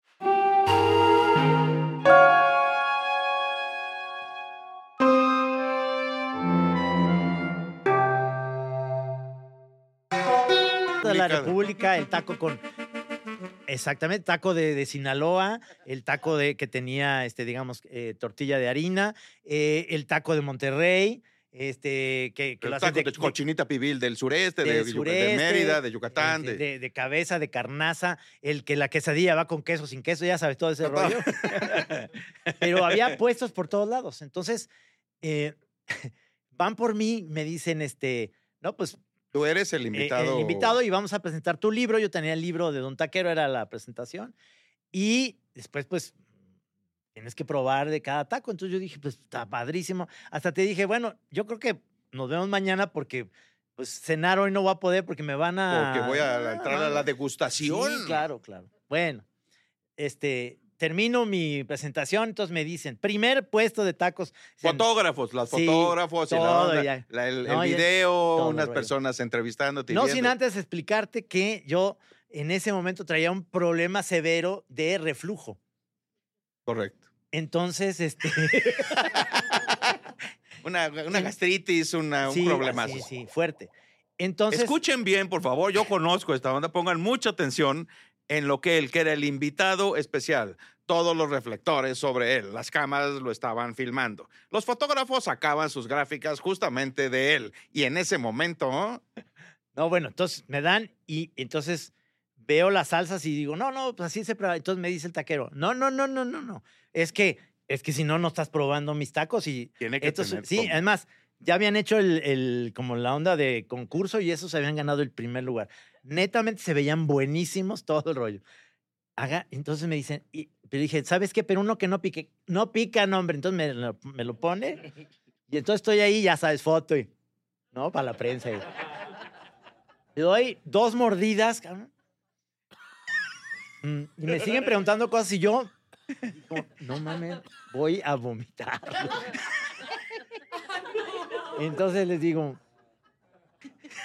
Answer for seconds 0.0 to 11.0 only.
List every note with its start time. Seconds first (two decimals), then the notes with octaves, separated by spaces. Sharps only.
0.22 G4 G5
0.67 G2 E4 G#4 A#4 A#5
1.35 D#3 C4
2.05 F#4 C#5 F5 G#5
5.00 C4 C5 D#6
5.56 D5
6.35 F2 E3 A4
6.75 B5
7.08 F5
7.86 C3 G4
10.11 F3
10.26 B3
10.49 F#4
10.88 F4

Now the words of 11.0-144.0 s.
partes de la República, el taco con. Exactamente, taco de, de Sinaloa, el taco de que tenía, este, digamos, eh, tortilla de harina, eh, el taco de Monterrey, este, que, que lo hacen taco de, cochinita pibil del sureste, de, del de sureste, Mérida, de Yucatán. este, de- de, de cabeza, de carnaza, el que la quesadilla va con queso, sin queso, ya sabes todo ese rollo. Pero había puestos por todos lados. Entonces, eh, van por mí, me dicen, este, no, pues Tú eres el eh, invitado. el invitado y vamos a presentar tu libro. Yo tenía el libro de Don Taquero, era la presentación. Y después, pues, tienes que probar de cada taco. Entonces yo dije, pues, está padrísimo. Hasta te dije, bueno, yo creo que nos vemos mañana porque, pues, cenar hoy no voy a poder porque me van a... Porque voy a entrar a la Sí, degustación. claro, claro. Bueno, este, termino mi presentación, entonces me dicen, primer puesto de tacos. Fotógrafos, los Sí, fotógrafos y todo la- el, No, video, todo unas rollo. personas entrevistándote. No viendo. sin antes explicarte que yo en ese momento traía un problema severo de reflujo. Correcto. Entonces, este. Una, una gastritis, una, sí, un problema. Sí, sí, fuerte. Entonces. Escuchen bien, por favor. Yo conozco esta onda. Pongan mucha atención en lo que él, que era el invitado especial. Todos los reflectores sobre él, las cámaras lo estaban filmando. Los fotógrafos sacaban sus gráficas justamente de él. Y en ese momento. No, bueno, entonces me dan y entonces veo las salsas y digo, no, no, pues así se prueba. Entonces me dice el taquero, no, no, no, no, no, no. Es que, es que si no, no estás probando mis tacos y. tiene que tener sí, como- además, ya habían hecho el, el- como la onda de concurso y esos habían ganado el primer lugar. Netamente se veían buenísimos todo el rollo. Haga, entonces me dicen, y, pero dije, ¿sabes qué? Pero uno que no pique, no pica, no, hombre. Entonces me lo, me lo pone y entonces estoy ahí, ya sabes, foto y, ¿no? Para la prensa. Y, le doy dos mordidas, cabrón. Mm, Y me siguen preguntando cosas y yo, digo, no mames, voy a vomitar. Entonces les digo,